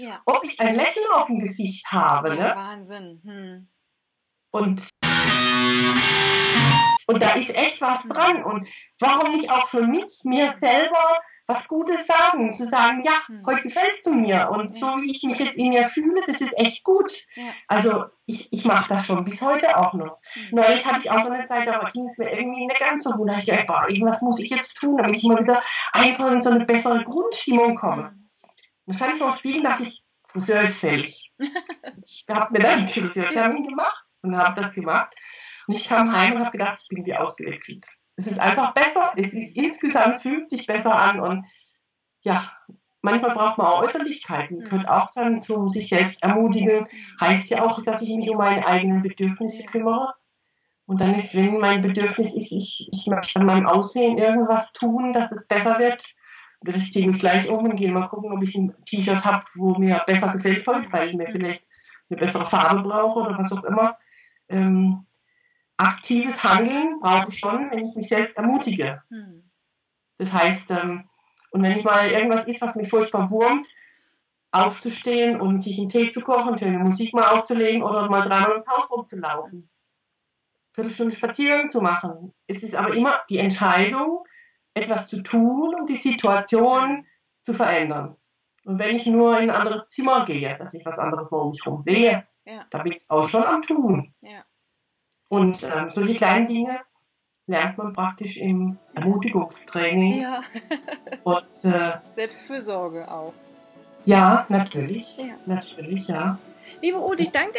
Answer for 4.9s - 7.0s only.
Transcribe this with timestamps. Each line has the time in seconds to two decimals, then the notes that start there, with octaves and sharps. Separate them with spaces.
5.03 E2
5.27 B2 D#5
5.96 G4 A4
6.55 C#3 A#3
6.71 A#5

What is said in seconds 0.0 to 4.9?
ja. ob ich ein Lächeln auf dem Gesicht habe. Ne? Wahnsinn. Hm. Und,